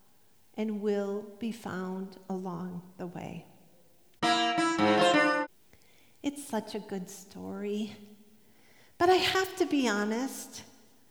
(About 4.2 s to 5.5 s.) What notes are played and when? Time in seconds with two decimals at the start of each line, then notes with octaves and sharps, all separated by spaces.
4.23 A#3 E4
4.58 E4
4.79 G#2
4.97 F4 A4 C5
5.14 D4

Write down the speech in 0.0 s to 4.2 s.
and will be found along the way.